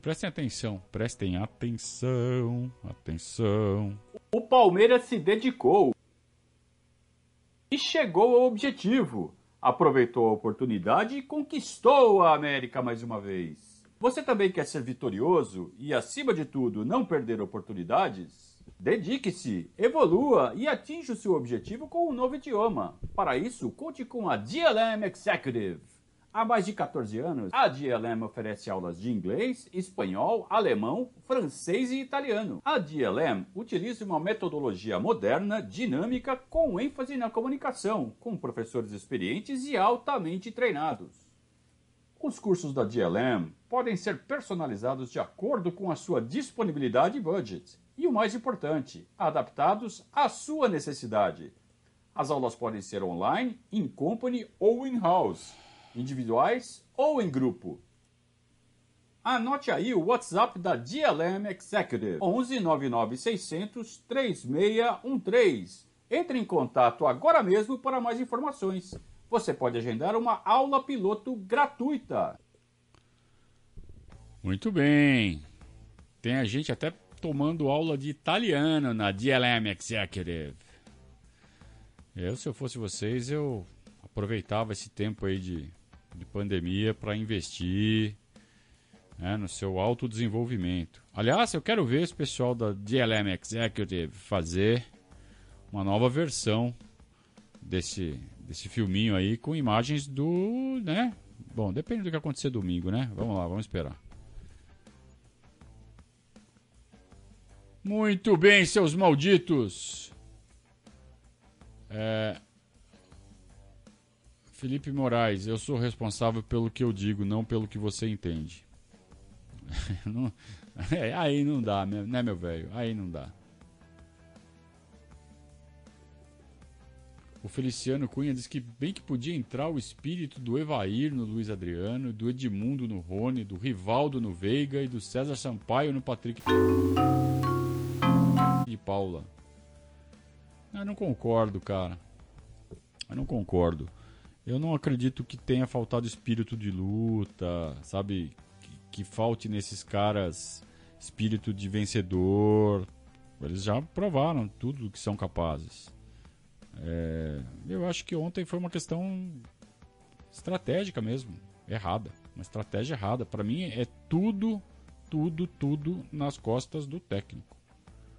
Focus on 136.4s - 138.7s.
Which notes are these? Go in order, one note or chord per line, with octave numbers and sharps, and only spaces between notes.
F#2 C4 D#4 F#4 A4
C#4
C3 D#4 F#5
F4 C#6
C3 F3 A3 C4 C#4
F#5 C6 E6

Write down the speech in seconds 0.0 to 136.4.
Prestem atenção, prestem atenção, atenção. O Palmeiras se dedicou e chegou ao objetivo aproveitou a oportunidade e conquistou a América mais uma vez. Você também quer ser vitorioso e, acima de tudo, não perder oportunidades? Dedique-se, evolua e atinja o seu objetivo com um novo idioma. Para isso, conte com a DLM Executive. Há mais de 14 anos, a DLM oferece aulas de inglês, espanhol, alemão, francês e italiano. A DLM utiliza uma metodologia moderna, dinâmica, com ênfase na comunicação, com professores experientes e altamente treinados. Os cursos da DLM podem ser personalizados de acordo com a sua disponibilidade e budget. E o mais importante, adaptados à sua necessidade. As aulas podem ser online, in company ou in-house individuais ou em grupo. Anote aí o WhatsApp da DLM Executive 11 99 600 3613. Entre em contato agora mesmo para mais informações. Você pode agendar uma aula piloto gratuita. Muito bem. Tem a gente até tomando aula de italiano na DLM Executive. Eu, se eu fosse vocês, eu aproveitava esse tempo aí de de pandemia para investir né, no seu autodesenvolvimento. Aliás, eu quero ver esse pessoal da DLM Executive fazer uma nova versão desse, desse filminho aí com imagens do. né? Bom, depende do que acontecer domingo, né? Vamos lá, vamos esperar. Muito bem, seus malditos. É, Felipe Moraes, eu sou responsável pelo que eu digo, não pelo que você entende. não, é, aí não dá, né, meu velho? Aí não dá. O Feliciano Cunha diz que bem que podia entrar o espírito do Evair no Luiz Adriano, do Edmundo no Rony, do Rivaldo no Veiga e do César Sampaio no Patrick